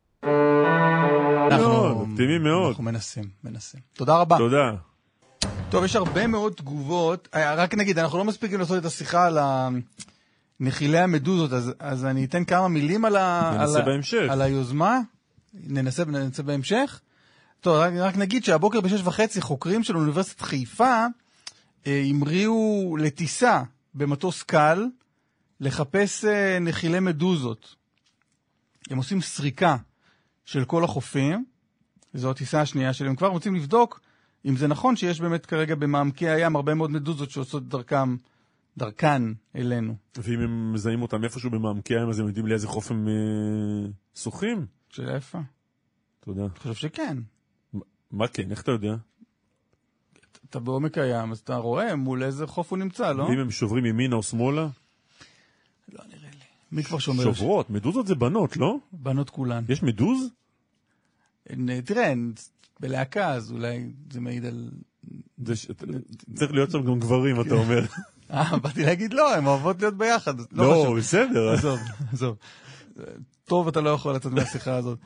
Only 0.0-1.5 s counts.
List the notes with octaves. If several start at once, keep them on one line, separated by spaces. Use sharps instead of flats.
D3
E3
D3